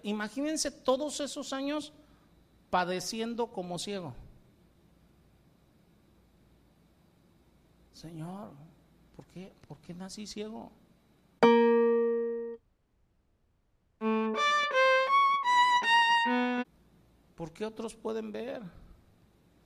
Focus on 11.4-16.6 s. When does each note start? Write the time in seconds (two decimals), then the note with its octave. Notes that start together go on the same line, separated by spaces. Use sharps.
11.43 A#3
14.02 A3
14.37 D5
14.73 C5
15.10 C#6
15.45 B5
15.84 A#5
16.27 B3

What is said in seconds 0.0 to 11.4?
Imagínense todos esos años padeciendo como ciego. Señor, ¿por qué, ¿por qué nací ciego?